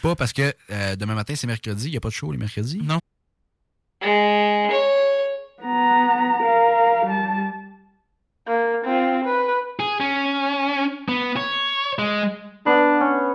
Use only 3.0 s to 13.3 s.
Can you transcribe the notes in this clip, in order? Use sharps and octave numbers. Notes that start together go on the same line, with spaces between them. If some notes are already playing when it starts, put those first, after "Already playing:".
G#3
C#5
B3 A#5
A#4 F5
G3 A5
A#3
C4 F4
B4
G#4
C#4
B3
C#5
G#3
B3 D4
C#4 F#5 C#6